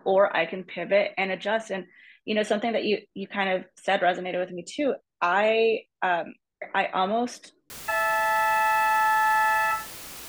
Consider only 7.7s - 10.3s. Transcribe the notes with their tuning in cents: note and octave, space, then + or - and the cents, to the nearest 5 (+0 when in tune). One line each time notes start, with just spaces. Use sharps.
E5 +0 A5 -20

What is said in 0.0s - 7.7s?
or I can pivot and adjust. And you know, something that you you kind of said resonated with me too. I um I almost